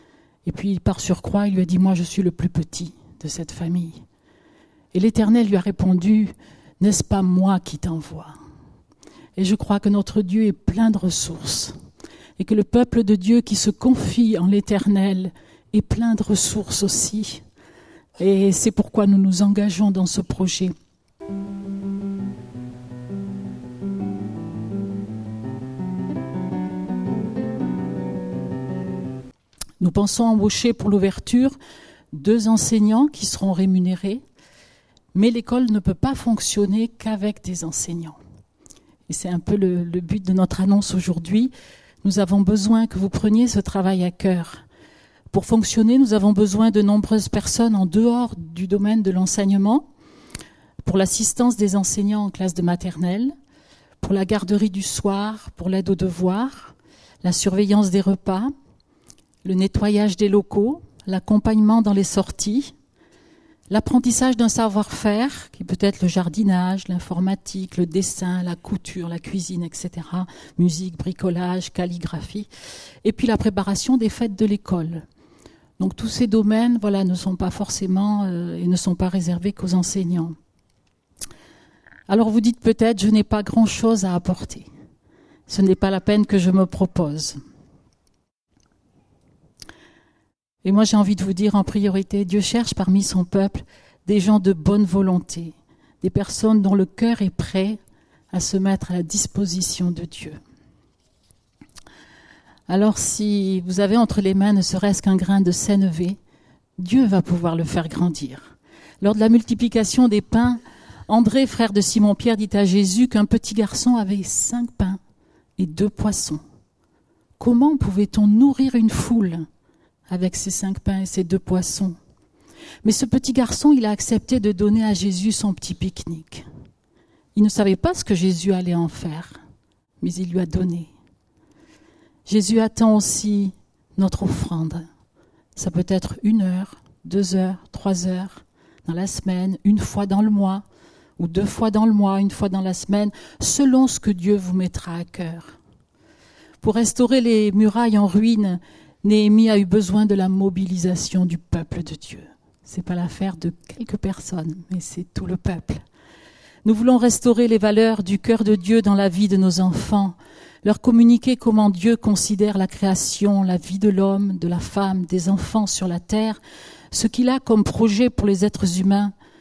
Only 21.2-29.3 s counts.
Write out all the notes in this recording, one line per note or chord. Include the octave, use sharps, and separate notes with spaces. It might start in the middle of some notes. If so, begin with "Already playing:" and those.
Already playing: E4 G4
G3
G3
G3
G3
G3
B2
B2
B2
B2
B2
G3
B2
B2
B2
G3
A2 D4 F#4
A2
E3
A2
G3
A2
A2
A2
C3
C3
F#3
C3
D4
C3 C4 E4
F#3
F#3 D4 F#4
F#3
F#3 B3
C3 B3
A3
C3
A3 C4
C3
F#3 B3 D4
C3
F#3
F#3
C3
C3
F#3
C3
C3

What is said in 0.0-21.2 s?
Et puis, par surcroît, il lui a dit Moi, je suis le plus petit de cette famille. Et l'Éternel lui a répondu N'est-ce pas moi qui t'envoie? Et je crois que notre Dieu est plein de ressources. Et que le peuple de Dieu qui se confie en l'Éternel est plein de ressources aussi. Et c'est pourquoi nous nous engageons dans ce projet.